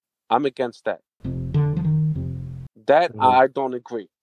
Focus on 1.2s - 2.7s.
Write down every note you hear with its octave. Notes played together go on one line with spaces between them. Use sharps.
F1 F2 C3
D3
F3
D#3
F1 F2 C3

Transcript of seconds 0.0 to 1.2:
I'm against that.